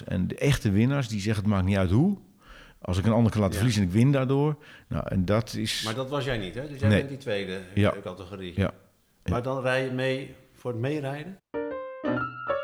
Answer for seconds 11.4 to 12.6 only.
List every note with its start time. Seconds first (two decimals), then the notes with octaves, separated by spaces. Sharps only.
11.54 D4 A#4
11.71 C5
12.04 B2 C4 D4 D#4
12.17 E6 F6
12.47 C#5 D5 E6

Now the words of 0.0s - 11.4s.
En de echte winnaars die zeggen: het maakt niet uit hoe. Als ik een ander kan laten Ja. verliezen en ik win daardoor. Nou, en dat is. Maar dat was jij niet, hè? Dus jij Nee. bent die tweede Ja. categorie. Ja. Maar dan rij je mee voor het meerijden?